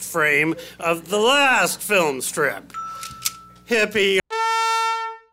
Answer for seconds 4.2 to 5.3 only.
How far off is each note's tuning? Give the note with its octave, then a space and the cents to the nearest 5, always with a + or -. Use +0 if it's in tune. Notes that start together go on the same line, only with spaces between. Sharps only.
A4 +45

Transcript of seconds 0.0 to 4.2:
frame of the last film strip. Hippie